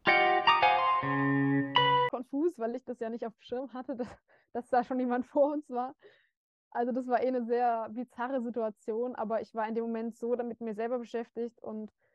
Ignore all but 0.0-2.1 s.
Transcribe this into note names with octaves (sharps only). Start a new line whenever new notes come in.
F4 G4 D#5 F#5 G5
A#5 D6 D#6
C5 F5 F#5 G#5
C6
C#3
B4 B5